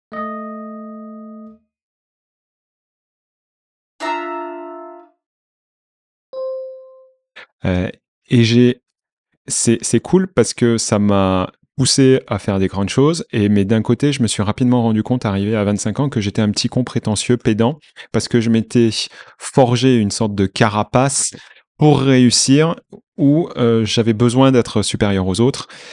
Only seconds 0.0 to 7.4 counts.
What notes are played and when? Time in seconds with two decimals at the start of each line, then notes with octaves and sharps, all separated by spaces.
0.12 A3 D#5
4.00 D4 F4 E5 A#5
6.33 C5